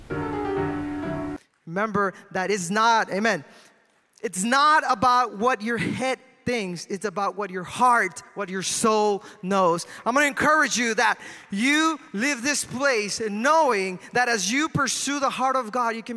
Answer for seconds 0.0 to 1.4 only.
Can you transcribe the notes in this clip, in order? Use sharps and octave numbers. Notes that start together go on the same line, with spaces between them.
F#2 D3 F#3 A#4
A4
G#4
G4
F#2 D3 F#3 F#4
F#2 D3 F#3 E4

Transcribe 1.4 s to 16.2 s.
Remember that it's not, amen. It's not about what your head thinks, it's about what your heart, what your soul knows. I'm gonna encourage you that you live this place knowing that as you pursue the heart of God, you can